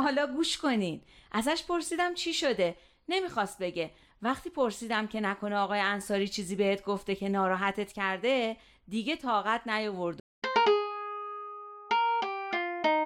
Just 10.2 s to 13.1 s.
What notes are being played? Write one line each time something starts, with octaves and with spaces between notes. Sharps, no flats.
C5
A#4
G#4
A#4
G4
F4
D#4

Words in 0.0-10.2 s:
حالا گوش کنین. ازش پرسیدم چی شده. نمی‌خواست بگه. وقتی پرسیدم که نکنه آقای انصاری چیزی بهت گفته که ناراحتت کرده دیگه طاقت نیاورد